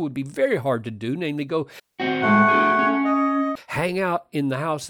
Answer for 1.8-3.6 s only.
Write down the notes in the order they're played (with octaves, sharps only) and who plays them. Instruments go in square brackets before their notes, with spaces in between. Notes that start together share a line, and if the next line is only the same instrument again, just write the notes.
[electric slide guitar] C4 F#4
[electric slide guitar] A2 G#3 [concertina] A3 F#5
[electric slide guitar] D4 F#4 G#4
C#4
[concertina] D#5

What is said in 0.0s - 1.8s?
would be very hard to do, namely go